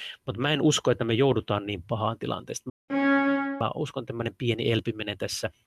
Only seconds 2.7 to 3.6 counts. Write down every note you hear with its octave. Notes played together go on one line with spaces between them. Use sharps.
C#4